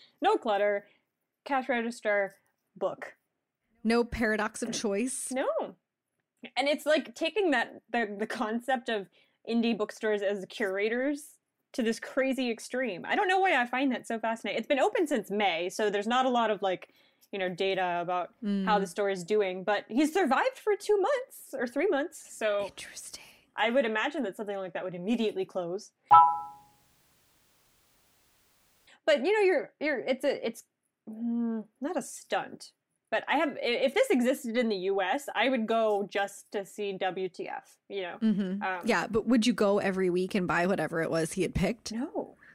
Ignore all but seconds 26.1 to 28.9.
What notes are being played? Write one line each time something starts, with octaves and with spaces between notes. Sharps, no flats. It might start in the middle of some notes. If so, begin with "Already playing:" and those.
G#5 B5 E6